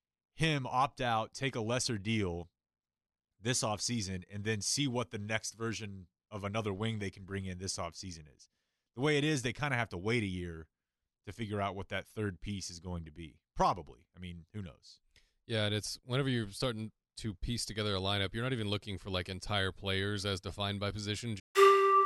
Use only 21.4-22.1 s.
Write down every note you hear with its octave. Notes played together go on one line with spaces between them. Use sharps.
G4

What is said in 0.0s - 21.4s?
him opt out, take a lesser deal this offseason, and then see what the next version of another wing they can bring in this offseason is. The way it is, they kind of have to wait a year to figure out what that third piece is going to be. Probably. I mean, who knows? Yeah, and it's whenever you're starting to piece together a lineup, you're not even looking for like entire players as defined by positions.